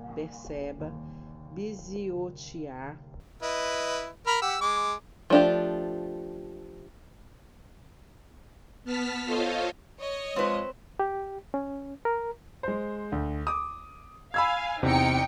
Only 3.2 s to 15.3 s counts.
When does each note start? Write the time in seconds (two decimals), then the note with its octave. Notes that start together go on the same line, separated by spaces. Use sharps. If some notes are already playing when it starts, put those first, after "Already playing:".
3.43 E4 B4 D#5
4.27 A#4 B5 F6
4.42 G4 F#5 E6
4.61 G#3 D6
5.30 F3 A3 D4 F4 G4
8.84 B3 A5 F6 B6
9.25 F4 A4 C5 C#5 D#5 F5
10.00 C#5 D#5
10.36 F3 G#3 C4 B4
11.00 G4
11.54 C#4
12.05 A#4
12.63 G#3 C5
13.12 D2
13.47 D6 D#6
14.34 F5 G#5 B5 E6 G#6
14.83 E2 C3 C4 D#4 G5 C#7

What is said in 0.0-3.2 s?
Berseba, Biziotiá,